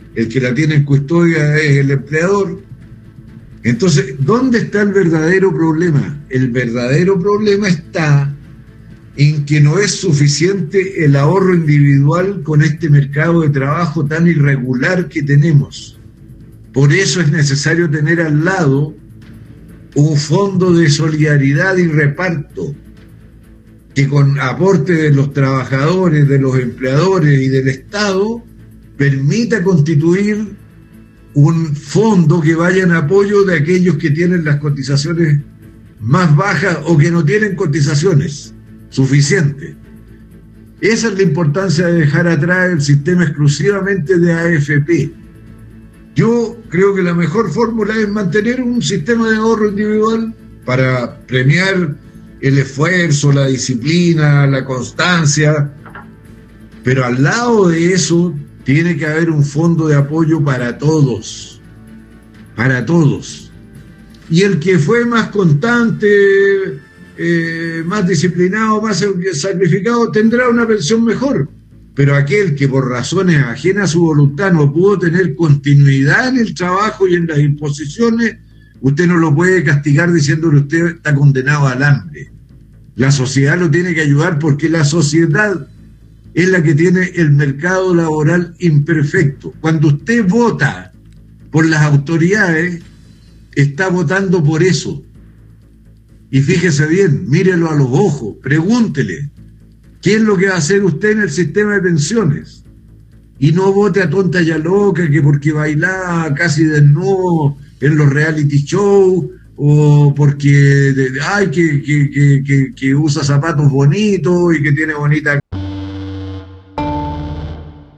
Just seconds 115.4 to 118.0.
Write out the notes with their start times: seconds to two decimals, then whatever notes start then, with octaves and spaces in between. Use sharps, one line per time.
115.52 F#2 B3 D4
116.78 F#1 D#2 D3 D4